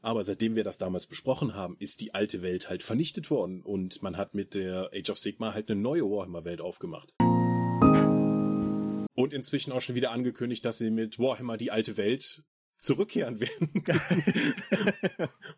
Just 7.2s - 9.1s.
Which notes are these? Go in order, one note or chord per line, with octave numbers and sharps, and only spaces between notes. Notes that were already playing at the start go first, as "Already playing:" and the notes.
Already playing: A#2 F3 C4 A#5
D#3 G#3 C4 D#6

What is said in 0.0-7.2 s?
Aber seitdem wir das damals besprochen haben, ist die alte Welt halt vernichtet worden und man hat mit der Age of Sigma halt eine neue Warhammer-Welt aufgemacht.